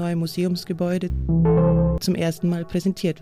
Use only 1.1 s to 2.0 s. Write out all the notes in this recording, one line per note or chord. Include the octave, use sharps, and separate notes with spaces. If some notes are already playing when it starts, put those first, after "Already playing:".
Already playing: C2
E3
A4
C2 C5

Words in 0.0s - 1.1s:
neuen Museumsgebäude